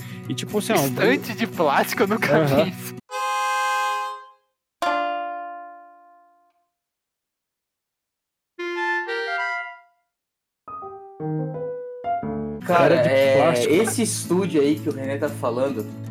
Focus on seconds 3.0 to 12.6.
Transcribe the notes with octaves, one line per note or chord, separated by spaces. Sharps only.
G#4 C5
D4 F4
F4
A5
G4 A#4
F5
B5
D#6
G4
D#3
C4
B4
F5
D2